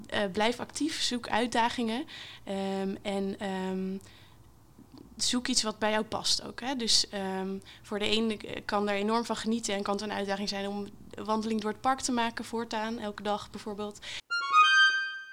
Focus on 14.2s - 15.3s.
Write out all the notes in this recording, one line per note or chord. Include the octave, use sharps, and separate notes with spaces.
F6
C#6
D#6
G6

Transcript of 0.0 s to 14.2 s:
blijf actief, zoek uitdagingen um, en zoek iets wat bij jou past ook. Hè? Dus um, voor de ene kan er enorm van genieten en kan het een uitdaging zijn om wandeling door het park te maken voortaan, elke dag bijvoorbeeld.